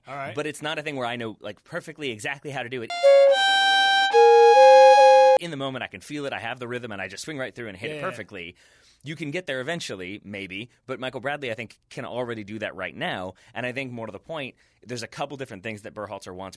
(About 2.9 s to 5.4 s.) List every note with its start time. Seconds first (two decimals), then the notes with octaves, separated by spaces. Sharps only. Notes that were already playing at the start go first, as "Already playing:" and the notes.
Already playing: F5
3.03 C#5
3.30 G5
4.13 A#4 G#5
4.55 C5
4.97 C#5
5.00 C5